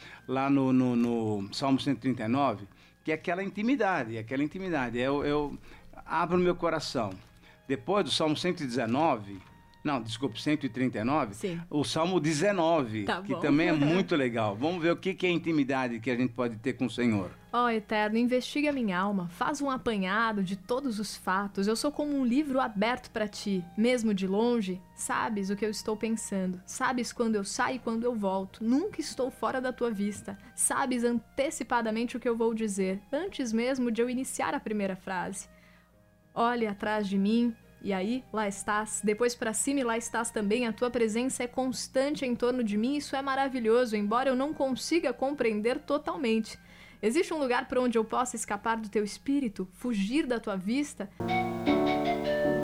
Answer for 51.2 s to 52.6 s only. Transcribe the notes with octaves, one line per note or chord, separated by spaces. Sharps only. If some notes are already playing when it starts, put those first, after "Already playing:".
Already playing: A2 F3 A#3
F#5
D2 D3 F#3 A3 D4 F#5
F#5
F5
D5
D3 F#3 A#3